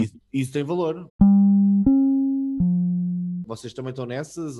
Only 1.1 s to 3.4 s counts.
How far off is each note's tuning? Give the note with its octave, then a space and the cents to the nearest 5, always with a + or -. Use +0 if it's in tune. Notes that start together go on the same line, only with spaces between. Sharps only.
G3 +25
C#4 -40
F3 +30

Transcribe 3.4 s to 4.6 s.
Vocês também estão nessas?